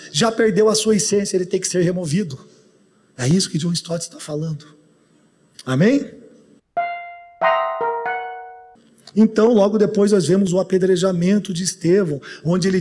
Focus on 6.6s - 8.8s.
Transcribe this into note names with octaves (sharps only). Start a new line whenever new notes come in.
F5
E5 F#5 G5 A#5 C6 D#6
A#4
F#5